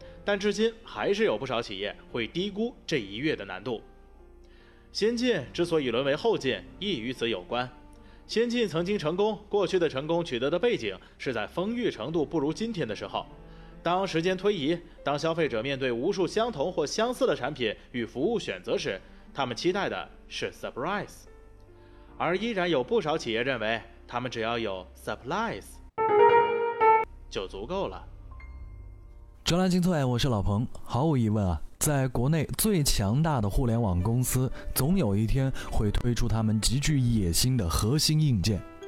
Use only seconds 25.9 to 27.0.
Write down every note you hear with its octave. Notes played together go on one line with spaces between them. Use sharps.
A4
G#4
A#4
A#4
A4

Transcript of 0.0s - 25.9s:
但至今还是有不少企业会低估这一跃的难度。先进之所以沦为后进，亦与此有关。先进曾经成功，过去的成功取得的背景是在丰裕程度不如今天的时候。当时间推移，当消费者面对无数相同或相似的产品与服务选择时，他们期待的是 surprise，而依然有不少企业认为，他们只要有 supplies